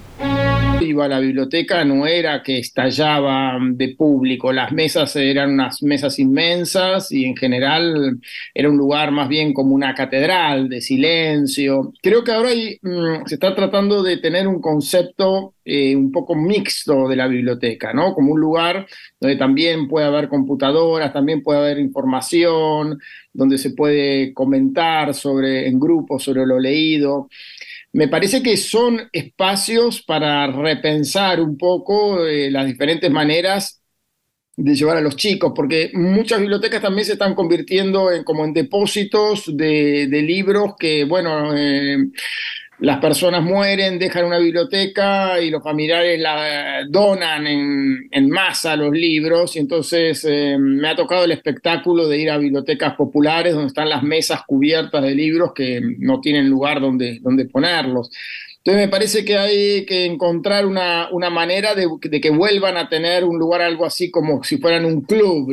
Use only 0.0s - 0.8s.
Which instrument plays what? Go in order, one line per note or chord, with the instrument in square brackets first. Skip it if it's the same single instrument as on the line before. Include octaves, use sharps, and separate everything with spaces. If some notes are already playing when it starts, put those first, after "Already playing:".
[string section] A#1 C#4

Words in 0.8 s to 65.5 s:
iba a la biblioteca no era que estallaba de público, las mesas eran unas mesas inmensas y en general era un lugar más bien como una catedral de silencio. Creo que ahora mm, se está tratando de tener un concepto eh, un poco mixto de la biblioteca, ¿no? Como un lugar donde también puede haber computadoras, también puede haber información, donde se puede comentar sobre, en grupo sobre lo leído. Me parece que son espacios para repensar un poco eh, las diferentes maneras de llevar a los chicos, porque muchas bibliotecas también se están convirtiendo en como en depósitos de, libros que, bueno, eh, las personas mueren, dejan una biblioteca y los familiares la donan en, masa los libros y entonces eh, me ha tocado el espectáculo de ir a bibliotecas populares donde están las mesas cubiertas de libros que no tienen lugar donde, donde ponerlos. Entonces me parece que hay que encontrar una, una manera de, que vuelvan a tener un lugar algo así como si fueran un club,